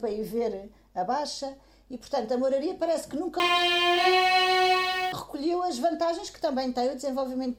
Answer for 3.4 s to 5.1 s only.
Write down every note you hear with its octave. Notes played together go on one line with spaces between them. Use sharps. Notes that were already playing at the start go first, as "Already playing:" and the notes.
Already playing: F4
F#4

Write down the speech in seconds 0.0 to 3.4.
para ir ver a Baixa. E, portanto, a moraria parece que nunca